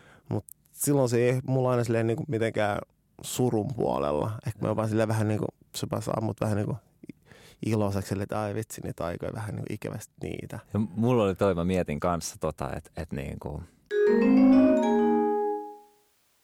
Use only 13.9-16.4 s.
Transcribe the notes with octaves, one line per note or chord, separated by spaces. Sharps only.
F#4 G#4
G#3 A#3 A#4
G#3 C4 C5
C4 C#4 C#5
D#4 F#4 D#5
A#3
A#5
A#3 G#4 G#5
D#4